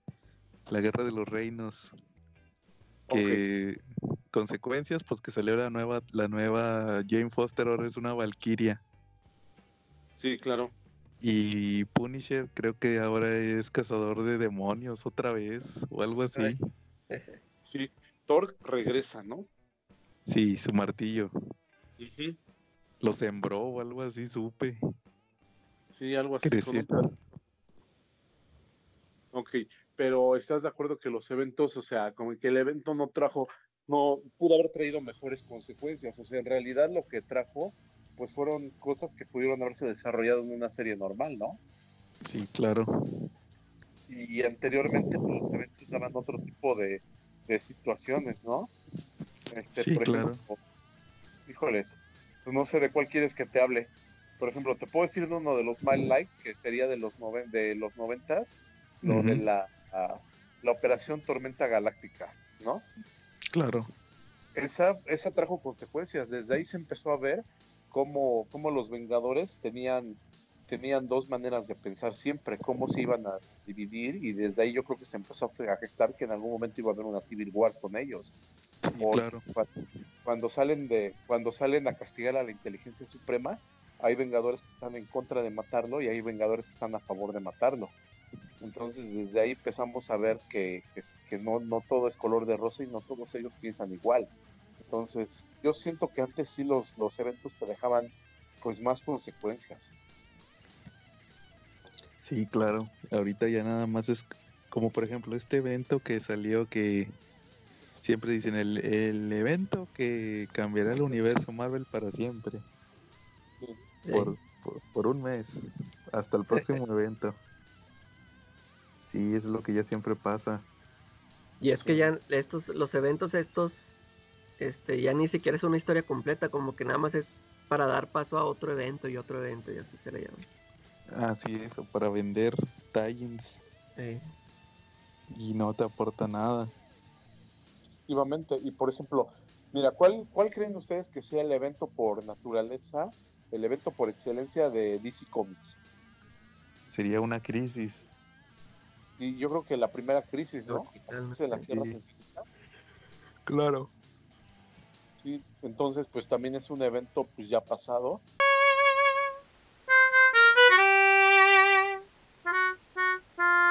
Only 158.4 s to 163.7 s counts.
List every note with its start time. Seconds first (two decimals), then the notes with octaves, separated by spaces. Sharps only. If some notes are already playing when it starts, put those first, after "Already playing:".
Already playing: C#5
159.89 C5
160.12 C5
160.34 A#4
160.56 B4
160.70 F#4
160.78 G4
162.46 F4
162.52 F#4
162.97 F#4
163.40 F4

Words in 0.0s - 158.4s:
La Guerra de los Reinos. Que consecuencias, pues que salió la nueva, la nueva Jane Foster ahora es una Valkyria. Sí, claro. Y Punisher creo que ahora es cazador de demonios otra vez o algo así. Ay. Sí, Thor regresa, ¿no? Sí, su martillo. Lo sembró o algo así, supe. Sí, algo así. Creció. Ok, pero ¿estás de acuerdo que los eventos, o sea, como que el evento no trajo, no pudo haber traído mejores consecuencias? O sea, en realidad lo que trajo, pues fueron cosas que pudieron haberse desarrollado en una serie normal, ¿no? Sí, claro. y anteriormente pues, los eventos daban otro tipo de, de situaciones, ¿no? Este, Sí, claro. híjoles, pues no sé de cuál quieres que te hable. Por ejemplo, te puedo decir de uno de los My Light, que sería de los, noven de los noventas, lo de la, ah, la operación Tormenta Galáctica, ¿no? Claro. esa, esa trajo consecuencias. Desde ahí se empezó a ver cómo, cómo los Vengadores tenían, tenían dos maneras de pensar siempre, cómo se iban a dividir, y desde ahí yo creo que se empezó a gestar que en algún momento iba a haber una Civil War con ellos. Sí, claro. Cuando, cuando salen de, cuando salen a castigar a la inteligencia suprema, hay Vengadores que están en contra de matarlo y hay Vengadores que están a favor de matarlo. Entonces desde ahí empezamos a ver que, que, que no, no todo es color de rosa y no todos ellos piensan igual. Entonces, yo siento que antes sí los, los eventos te dejaban pues más consecuencias. Sí, claro. Ahorita ya nada más es como por ejemplo este evento que salió que siempre dicen el, el evento que cambiará el universo Marvel para siempre. Por, por un mes. Hasta el próximo evento. Sí, es lo que ya siempre pasa. Y es que ya estos, los eventos estos, este, ya ni siquiera es una historia completa, como que nada más es para dar paso a otro evento y otro evento, y así se le llama. Así es, o para vender tie-ins Sí. y no te aporta nada. Efectivamente, y por ejemplo, mira, ¿cuál, ¿cuál creen ustedes que sea el evento por naturaleza, el evento por excelencia de DC Comics? Sería una crisis. Y yo creo que la primera crisis, ¿no? De las tierras Sí. infinitas. Claro. Sí, entonces pues también es un evento pues ya pasado,